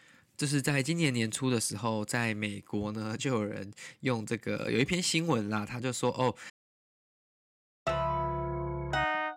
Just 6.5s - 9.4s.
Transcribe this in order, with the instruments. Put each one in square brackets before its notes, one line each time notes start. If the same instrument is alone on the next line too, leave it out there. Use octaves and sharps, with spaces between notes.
[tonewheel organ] C2 C#3 [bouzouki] F3 B4 [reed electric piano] E5 E6
[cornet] D#4 [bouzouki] F#5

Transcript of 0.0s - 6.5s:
就是在今年年初的时候，在美国呢，就有人用这个有一篇新闻啦，他就说哦